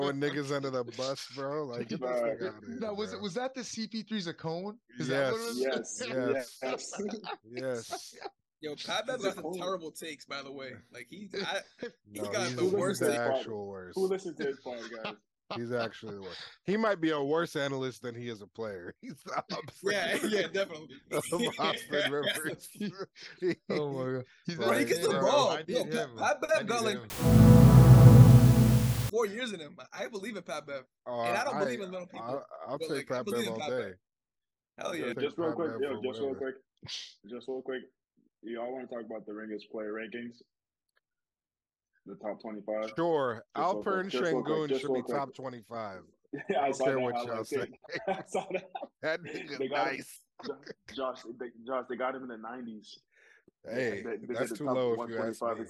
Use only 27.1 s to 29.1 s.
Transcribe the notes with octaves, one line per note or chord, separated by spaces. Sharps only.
B1 A2 C3 E3 A3 B3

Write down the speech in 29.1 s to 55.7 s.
four years in him. I believe in Pat Bev. Uh, And I don't believe in little people, I'll, I'll but, take like, Pat Bev all Pat day. Bev. Hell Yo, yeah. just real quick, yo, for just real quick, just real quick. Y'all want to talk about the Ringers player rankings? The top twenty-five. Sure, real quick, Alpern just real quick, Shangun should be quick. top twenty-five. Yeah, I don't saw care that what y'all highlight say. I saw that. That nigga They got him. nice. Josh, they, Josh, they got him in the nineties. Hey, they, they that's the too low if you ask 125 me.